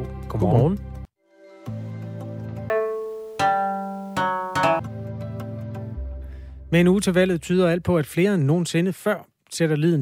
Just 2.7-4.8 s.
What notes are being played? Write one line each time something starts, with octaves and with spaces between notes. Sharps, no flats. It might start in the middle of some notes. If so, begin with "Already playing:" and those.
Already playing: A3
G3
F#3
F#3
E3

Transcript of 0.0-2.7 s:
Godmorgen. Godmorgen.